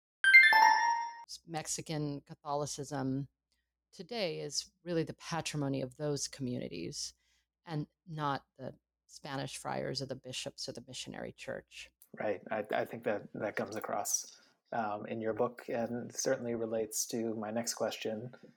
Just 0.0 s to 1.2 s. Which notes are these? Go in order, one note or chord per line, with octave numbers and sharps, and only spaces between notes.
G6
C7
A6
A5
A#5